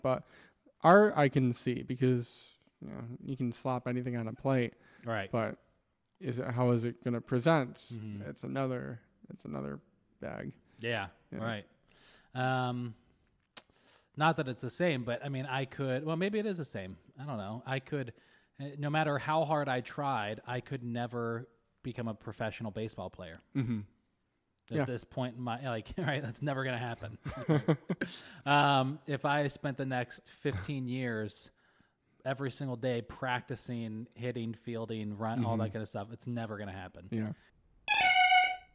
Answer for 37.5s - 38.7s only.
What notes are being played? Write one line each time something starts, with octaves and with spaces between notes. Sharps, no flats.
G#5
A5
F#5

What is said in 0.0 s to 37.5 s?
But art, I can see because you know you can slop anything on a plate. Right. But is it how is it going to present? Mm-hmm. It's another. It's another bag. Yeah, Yeah. right. Um, not that it's the same, but I mean, I could. Well, maybe it is the same. I don't know. I could, uh, no matter how hard I tried, I could never become a professional baseball player. Mm-hmm. At Yeah. this point in my like, right that's never going to happen. um, if I spent the next fifteen years every single day practicing hitting, fielding, run, all that mm-hmm. kind of stuff, it's never going to happen Yeah.